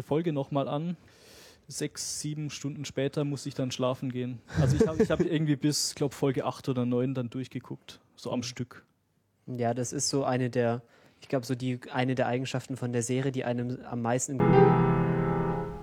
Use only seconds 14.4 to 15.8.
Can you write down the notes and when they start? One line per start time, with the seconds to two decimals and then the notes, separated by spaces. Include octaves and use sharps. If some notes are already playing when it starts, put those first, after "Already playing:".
Already playing: F2 C3 E3 G#3 B3
14.53 G4
14.57 G#4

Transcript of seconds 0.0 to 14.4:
Folge nochmal an. Sechs, sieben Stunden später muss ich dann schlafen gehen. Also ich habe ich hab irgendwie bis, glaube Folge acht oder neun dann durchgeguckt, so am Stück. Ja, das ist so eine der, ich glaube, so die eine der Eigenschaften von der Serie, die einem am meisten im